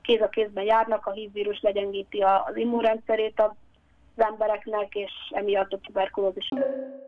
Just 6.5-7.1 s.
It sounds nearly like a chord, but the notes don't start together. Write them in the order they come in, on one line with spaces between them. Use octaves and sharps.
C4 C#5 C5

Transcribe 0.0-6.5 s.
kéz a kézben járnak, a HIV vírus legyengíti az immunrendszerét az embereknek, és emiatt a tuberkulózis